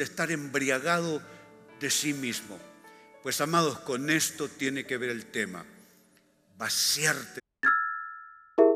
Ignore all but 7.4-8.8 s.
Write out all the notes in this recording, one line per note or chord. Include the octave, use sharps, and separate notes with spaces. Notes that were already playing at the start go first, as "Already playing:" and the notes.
E6 F6 G#6 A6
E4 G4 G#4 A#4 E5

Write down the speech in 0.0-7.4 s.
de estar embriagado de sí mismo. Pues amados, con esto tiene que ver el tema, vaciarte